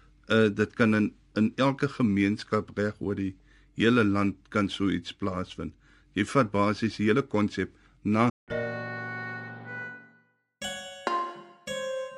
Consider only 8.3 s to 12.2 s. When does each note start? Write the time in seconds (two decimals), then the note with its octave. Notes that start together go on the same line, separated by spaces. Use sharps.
8.50 A#2 E3 F#4 A#4 D5 D#5
9.66 B4
10.62 C#5 F#5
11.07 F4
11.67 C5 C#5